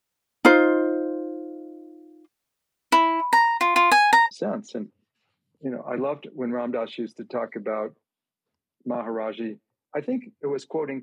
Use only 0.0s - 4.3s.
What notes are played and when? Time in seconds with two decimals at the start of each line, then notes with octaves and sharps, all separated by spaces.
0.45 D#4 F4 C5
2.92 E4
3.33 A#5
3.61 F4
3.76 F4
3.91 G#5
4.13 A#5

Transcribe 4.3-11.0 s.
sense. And you know, I loved when Ram Dass used to talk about Maharaji. I think it was quoting